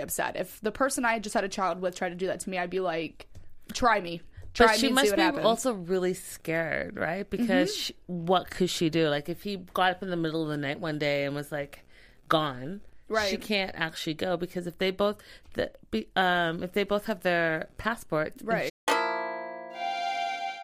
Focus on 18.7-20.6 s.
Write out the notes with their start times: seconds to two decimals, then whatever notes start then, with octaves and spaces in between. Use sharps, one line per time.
18.88 F3 A#3 E4
19.76 F5 G5